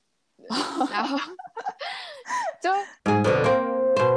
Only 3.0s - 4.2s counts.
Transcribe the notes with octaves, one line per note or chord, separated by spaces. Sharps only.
G#2 G#4
F2 B2 D3
A#3 C4
B2 C5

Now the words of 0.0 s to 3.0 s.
然后就